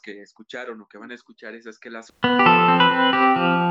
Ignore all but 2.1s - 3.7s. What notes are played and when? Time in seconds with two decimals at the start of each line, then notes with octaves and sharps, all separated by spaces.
2.24 B3
2.39 G4
2.46 F3 A4
2.68 C4
2.80 B4
2.91 C4
3.13 C4 G4
3.36 F3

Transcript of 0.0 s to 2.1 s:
que escucharon o que van a escuchar es que las